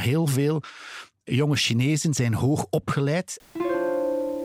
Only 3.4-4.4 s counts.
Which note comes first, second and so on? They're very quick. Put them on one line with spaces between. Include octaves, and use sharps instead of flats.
E4 F4 C#5 C5 D4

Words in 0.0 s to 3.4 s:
Heel veel jonge Chinezen zijn hoog opgeleid.